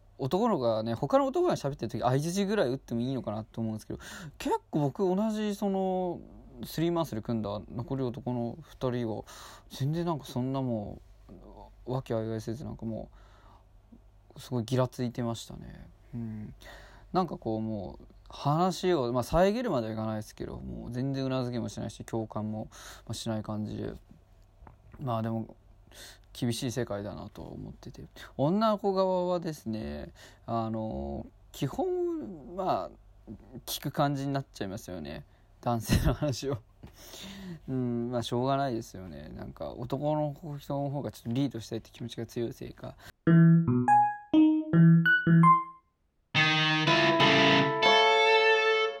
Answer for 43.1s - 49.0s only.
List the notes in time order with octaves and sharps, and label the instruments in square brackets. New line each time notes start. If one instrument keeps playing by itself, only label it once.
[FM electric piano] E3
B2
G#5
D#4
E3
F#6
E3
C6
[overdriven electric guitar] D#3
[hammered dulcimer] E4 [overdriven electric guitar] F4 B4
[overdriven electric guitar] C#3 G3 [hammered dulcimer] E4 A4
[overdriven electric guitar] A4 [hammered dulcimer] C#5 F5